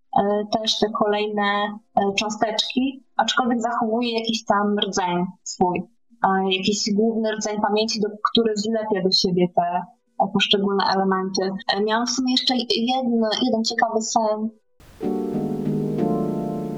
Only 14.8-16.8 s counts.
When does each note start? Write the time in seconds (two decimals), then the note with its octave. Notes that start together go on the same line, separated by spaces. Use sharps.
15.01 G3 A#3 D4 F#4 A4
15.33 D#3 G#3 B3
15.65 D#3 G#3 B3
15.98 F#3 A3 D4 F4 A4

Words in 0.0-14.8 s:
e, też te kolejne e, cząsteczki, aczkolwiek zachowuje jakiś tam rdzeń swój, jakiś główny rdzeń pamięci, do, który zlepia do siebie te poszczególne elementy. E, miałam w sumie jeszcze jeden, jeden ciekawy sen